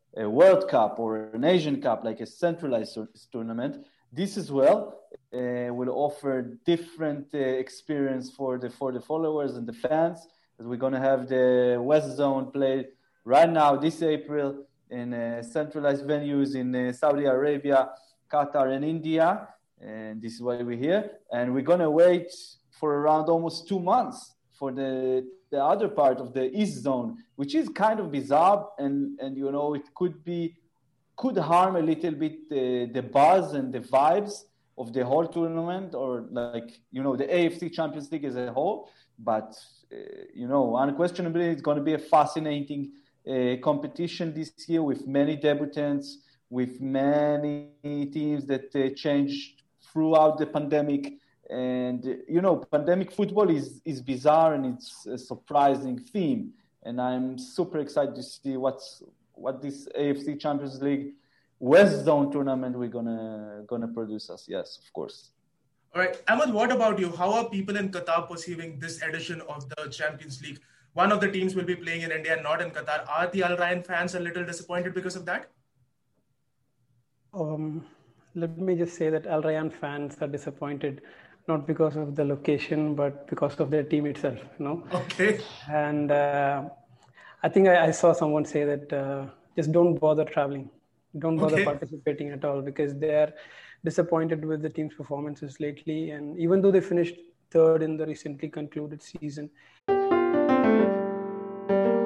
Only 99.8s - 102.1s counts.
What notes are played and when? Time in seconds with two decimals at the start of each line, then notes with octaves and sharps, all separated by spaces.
99.88 G4
100.11 F4
100.33 D4
100.49 C4
100.64 A3
100.79 G3
101.69 G3
101.85 A#3